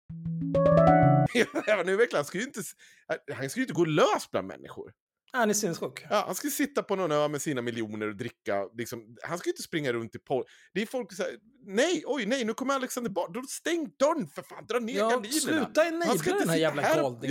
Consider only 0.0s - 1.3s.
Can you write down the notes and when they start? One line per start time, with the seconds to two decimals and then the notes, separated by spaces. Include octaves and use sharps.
0.10 E3
0.25 E3
0.41 C#4
0.55 E3 C#5
0.66 D5
0.72 E3
0.77 E5
0.87 D4 F#5
1.03 C#3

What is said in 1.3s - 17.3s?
redan nu han ska ju inte, han ska ju inte gå lös bland människor. Han är sinnessjuk. Ja, han ska sitta på någon ö med sina miljoner och dricka. Liksom, han ska ju inte springa runt i porr. Det är folk som säger, nej, oj, nej, nu kommer Alexander Bard. Då stäng dörren för fan, dra ner Ja, gardinerna. sluta inte den här jävla galningen.